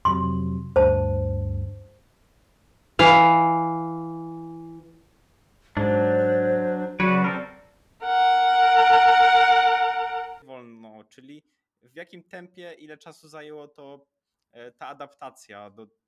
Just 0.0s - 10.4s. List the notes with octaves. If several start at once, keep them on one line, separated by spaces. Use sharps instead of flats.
F2 C3 F#3 C6
D2 G2 C5 A5
E3 F5
G#2 F#3 D4 C5
C#3 F#3 F#4 B4 D5
C4 A4 A#4
A#4 F#5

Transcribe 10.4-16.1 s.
wolno, czyli w jakim tempie, ile czasu zajęło to e, ta adaptacja do